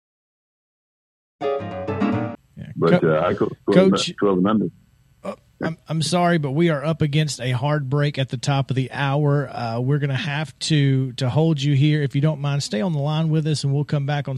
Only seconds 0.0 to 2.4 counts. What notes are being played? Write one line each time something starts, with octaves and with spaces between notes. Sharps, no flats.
G4 G#4 C#5 D5 F5 F#5
G#2 F3 D#5
F#2
G2 C3 A4 E5 G#5
G#3 A#3 C#4 D4 E4 E5
A#2 D#3 D4 F#5